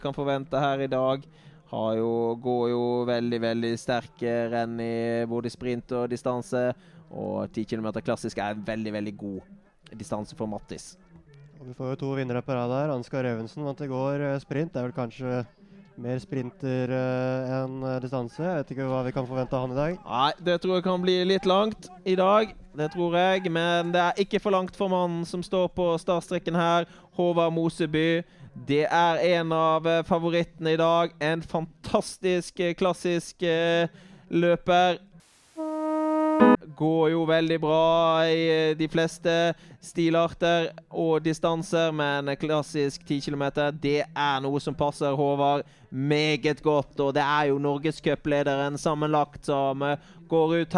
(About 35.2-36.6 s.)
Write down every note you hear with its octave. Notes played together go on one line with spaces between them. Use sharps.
D#4
G#3 B3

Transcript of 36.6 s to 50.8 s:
går jo veldig bra i eh, de fleste stilarter og distanser, men klassisk 10 km det er noe som passer Håvard meget godt. Og det er jo norgescuplederen sammenlagt som eh, går ut